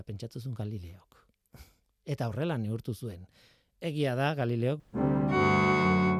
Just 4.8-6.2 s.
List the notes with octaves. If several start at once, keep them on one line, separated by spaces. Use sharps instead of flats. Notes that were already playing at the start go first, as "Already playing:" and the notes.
D2 C3 G3
D2 G2 F#4
F#2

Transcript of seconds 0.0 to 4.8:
pentsatuzun Galileok. Eta horrela neurtu zuen. Egia da Galileok,